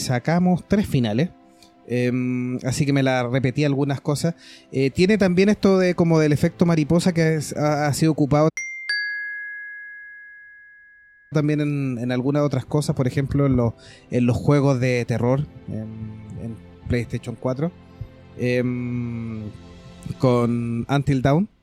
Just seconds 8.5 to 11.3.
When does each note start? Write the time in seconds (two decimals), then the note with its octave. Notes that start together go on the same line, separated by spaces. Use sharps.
8.57 C7
8.89 G#6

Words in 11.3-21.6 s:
también en, en algunas otras cosas, por ejemplo en, los en los juegos de terror en, en PlayStation 4. em, con Until Dawn,